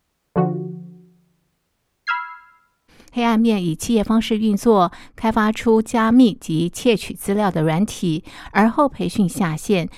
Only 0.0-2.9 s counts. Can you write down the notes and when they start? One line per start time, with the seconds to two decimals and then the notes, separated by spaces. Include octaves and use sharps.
0.36 D3 F3 F#4
2.07 B5 E6 F6 G#6 C7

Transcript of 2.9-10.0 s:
黑暗面以企业方式运作，开发出加密及窃取资料的软体，而后培训下线。